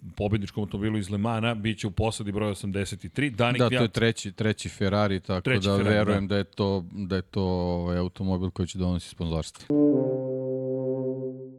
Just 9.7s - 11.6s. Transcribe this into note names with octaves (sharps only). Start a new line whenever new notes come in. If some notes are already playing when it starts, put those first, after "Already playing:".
Already playing: D3
C3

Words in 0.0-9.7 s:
pobedničkom automobilu iz Lemana, bit će u posadi broj 83. Danik da, to je treći, treći Ferrari, tako treći da Ferrari, verujem da. da je to, da je to ovaj, automobil koji će donosi sponzorstvo.